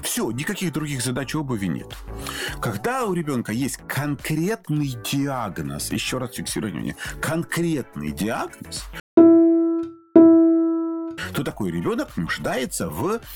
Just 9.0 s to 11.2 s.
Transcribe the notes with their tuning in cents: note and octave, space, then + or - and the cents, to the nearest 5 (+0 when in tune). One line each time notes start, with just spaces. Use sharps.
E4 +10
E4 -5